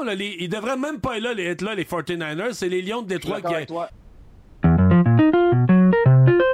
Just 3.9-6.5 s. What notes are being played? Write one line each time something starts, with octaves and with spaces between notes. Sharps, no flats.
E2
F#2
F3
A#2
D#4
F4
B2
F#3
A#4
C3
F4
C5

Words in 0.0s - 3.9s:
Là. Les- ils devraient même pas être là, les, être là, les 49ers. C'est les Lions de Détroit qui.